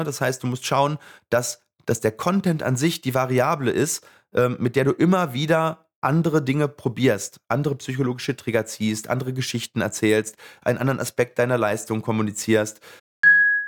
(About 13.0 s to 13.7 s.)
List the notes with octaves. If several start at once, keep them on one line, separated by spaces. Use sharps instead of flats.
G#6